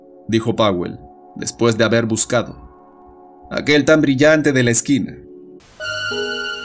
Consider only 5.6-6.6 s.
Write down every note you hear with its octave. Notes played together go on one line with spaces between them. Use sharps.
G#1 D#5 F6 F#6
B3 G#4 A#4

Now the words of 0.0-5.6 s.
dijo Powell, después de haber buscado. Aquel tan brillante de la esquina.